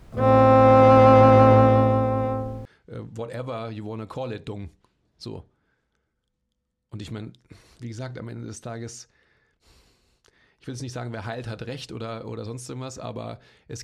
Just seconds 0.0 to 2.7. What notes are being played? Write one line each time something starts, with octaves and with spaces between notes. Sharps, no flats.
A1 C4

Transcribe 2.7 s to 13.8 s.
äh, whatever you wanna call it, Dung. So. Und ich meine, wie gesagt, am Ende des Tages, ich will jetzt nicht sagen, wer heilt, hat recht oder, oder sonst irgendwas, aber es